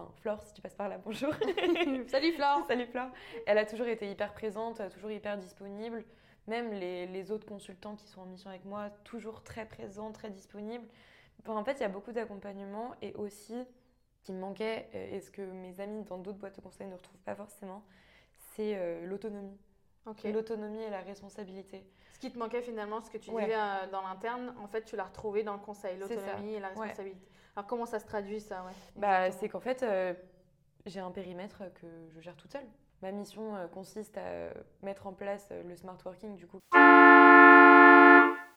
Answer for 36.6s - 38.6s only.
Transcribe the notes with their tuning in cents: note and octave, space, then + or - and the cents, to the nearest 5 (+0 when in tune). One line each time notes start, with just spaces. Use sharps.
D4 -45 F4 +10 A4 +0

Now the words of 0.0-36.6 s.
Enfin, Flore, si tu passes par là, bonjour. Salut Flore Salut Flore. Elle a toujours été hyper présente, toujours hyper disponible. Même les, les autres consultants qui sont en mission avec moi, toujours très présents, très disponibles. Enfin, en fait, il y a beaucoup d'accompagnement et aussi, ce qui me manquait, euh, et ce que mes amis dans d'autres boîtes de conseil ne retrouvent pas forcément, c'est euh, l'autonomie. L'autonomie et la responsabilité. Ce qui te manquait finalement, ce que tu Ouais. disais euh, dans l'interne, en fait, tu l'as retrouvé dans le conseil, l'autonomie et la Ouais. responsabilité. Alors, comment ça se traduit ça ouais, Bah, c'est qu'en fait, euh, j'ai un périmètre que je gère toute seule. Ma mission euh, consiste à euh, mettre en place euh, le smart working, du coup,